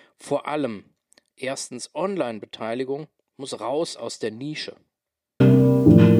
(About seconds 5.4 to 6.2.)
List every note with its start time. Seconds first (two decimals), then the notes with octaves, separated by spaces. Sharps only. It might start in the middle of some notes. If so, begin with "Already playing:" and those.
Already playing: C3 G3 A#3 D4
5.86 A2 F3 A#3 D4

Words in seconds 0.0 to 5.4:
vor allem erstens Online-Beteiligung, muss raus aus der Nische.